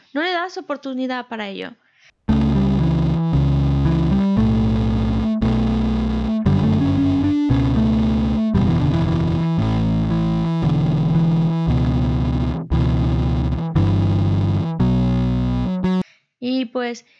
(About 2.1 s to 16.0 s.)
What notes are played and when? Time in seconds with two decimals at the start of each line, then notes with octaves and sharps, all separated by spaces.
2.29 C#2 C#3 A3
2.55 G3
2.81 E3
3.33 C#2 C#3
3.85 E3
4.11 G3
4.37 B1 A2 A3
5.42 B1 B2 A3
6.46 G1 F#2 D3 G3
6.63 A3
6.81 C#4
6.97 C#4
7.24 D4
7.50 C#2 B2 C#4
7.76 A3
8.54 F#1 E2 B2 G3
8.68 E3
8.80 D3
8.93 E3
9.07 E3
9.58 A1 A2
10.11 E3
10.63 E1 E2 D3
11.15 E3
11.67 C#2 B2
12.71 C#2 B2 E3
13.75 G1 G2 D3 E3
14.80 B1 B2 F#3
15.84 F#3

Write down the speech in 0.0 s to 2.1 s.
no le das oportunidad para ello.